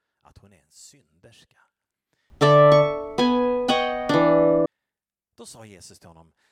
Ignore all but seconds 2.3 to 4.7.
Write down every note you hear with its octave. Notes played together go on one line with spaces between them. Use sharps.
D3 A4 D5 E5
C#6
B3 G#5
C#5 D#5 F#5 G5
E3 D4